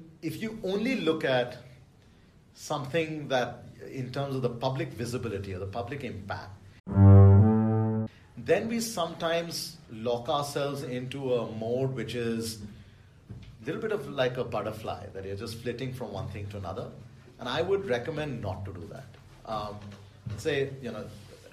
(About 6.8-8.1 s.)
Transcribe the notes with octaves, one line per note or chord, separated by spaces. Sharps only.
G2
A2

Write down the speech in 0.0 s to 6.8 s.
if you only look at something that, in terms of the public visibility or the public impact,